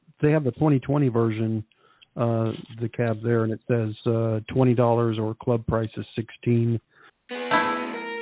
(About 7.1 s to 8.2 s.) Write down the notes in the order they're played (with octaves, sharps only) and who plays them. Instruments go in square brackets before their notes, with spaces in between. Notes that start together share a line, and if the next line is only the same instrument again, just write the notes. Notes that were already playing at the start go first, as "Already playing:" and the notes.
[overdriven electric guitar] B3 G#4
[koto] A3 E4
[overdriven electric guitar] F#2 B2
A#4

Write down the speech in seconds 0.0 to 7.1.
they have the 2020 version, uh, the cab there, and it says uh, twenty dollars or club price is sixteen.